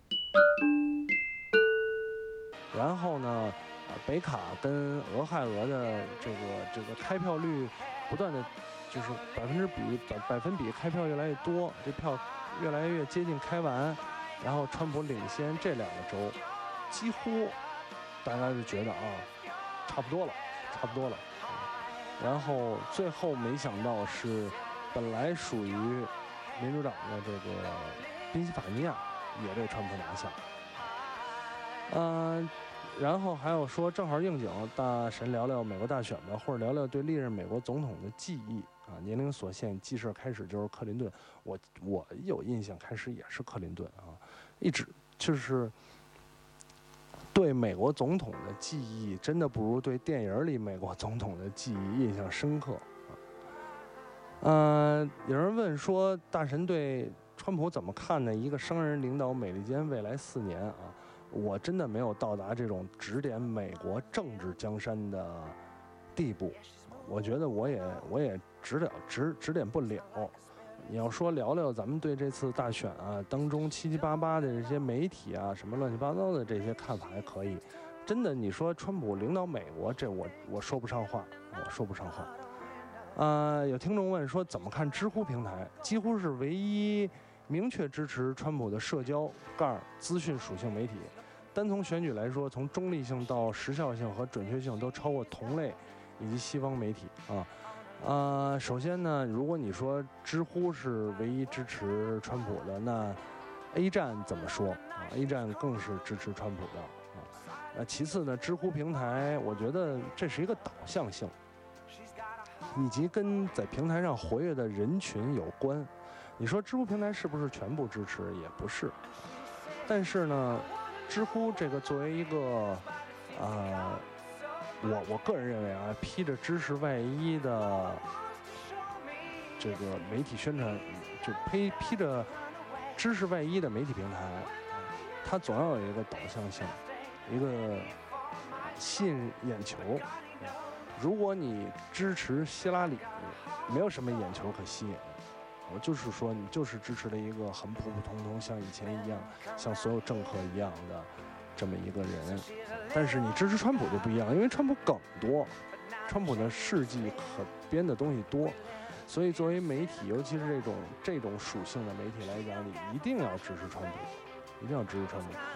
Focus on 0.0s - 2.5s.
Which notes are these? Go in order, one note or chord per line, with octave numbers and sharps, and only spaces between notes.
F#7
D5 D#6 F6 F#6
D4 E7
C7 E7
A4 F#6 F7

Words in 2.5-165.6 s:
然后呢，北卡跟俄亥俄的这个这个开票率不断的，就是百分之比百百分比开票越来越多，这票越来越接近开完，然后川普领先这两个州，几乎大家就觉得啊，差不多了，差不多了，然后最后没想到是本来属于民主党的这个。宾夕法尼亚也被川普拿下，嗯，然后还有说正好应景，大神聊聊美国大选吧，或者聊聊对历任美国总统的记忆啊。年龄所限，记事开始就是克林顿。我我有印象，开始也是克林顿啊，一直就是对美国总统的记忆，真的不如对电影里美国总统的记忆印象深刻。嗯，有人问说，大神对。川普怎么看呢？一个商人领导美利坚未来四年啊，我真的没有到达这种指点美国政治江山的地步。我觉得我也我也指了指指点不了。你要说聊聊咱们对这次大选啊当中七七八八的这些媒体啊什么乱七八糟的这些看法还可以。真的，你说川普领导美国，这我我说不上话，我说不上话。呃，有听众问说怎么看知乎平台？几乎是唯一。明确支持川普的社交杠资讯属性媒体，单从选举来说，从中立性到时效性和准确性都超过同类以及西方媒体啊。呃，首先呢，如果你说知乎是唯一支持川普的，那 A 站怎么说啊？A 站更是支持川普的啊。呃，其次呢，知乎平台，我觉得这是一个导向性，以及跟在平台上活跃的人群有关。你说知乎平台是不是全部支持？也不是，但是呢，知乎这个作为一个，呃，我我个人认为啊，披着知识外衣的这个媒体宣传，就披披着知识外衣的媒体平台，它总要有一个导向性，一个吸引眼球。如果你支持希拉里，没有什么眼球可吸引。我就是说，你就是支持了一个很普普通通，像以前一样，像所有政客一样的这么一个人。但是你支持川普就不一样，因为川普梗多，川普的事迹可编的东西多。所以作为媒体，尤其是这种这种属性的媒体来讲，你一定要支持川普，一定要支持川普